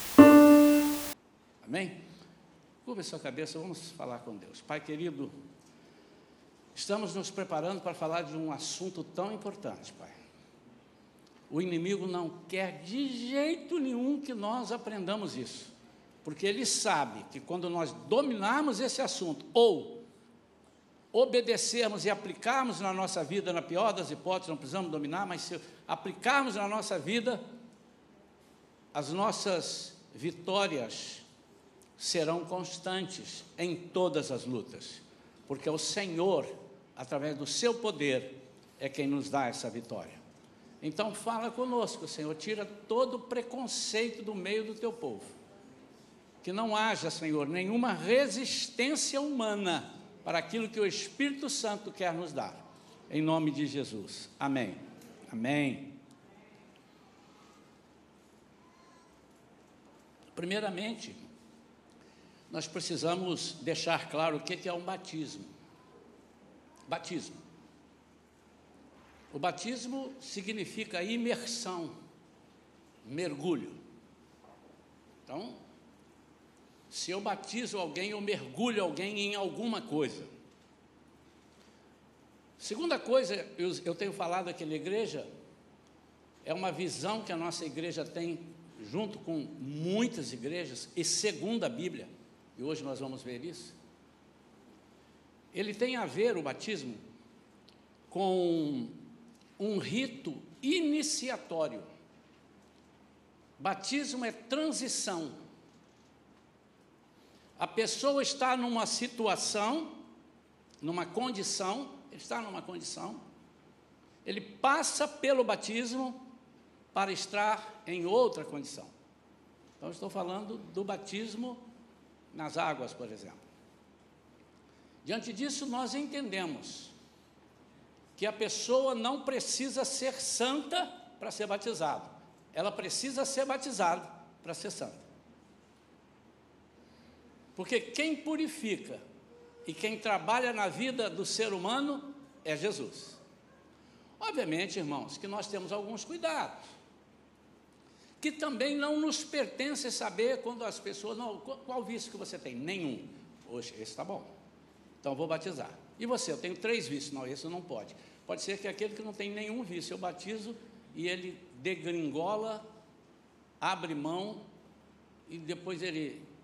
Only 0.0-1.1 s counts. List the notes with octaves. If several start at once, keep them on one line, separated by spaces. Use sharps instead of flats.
D4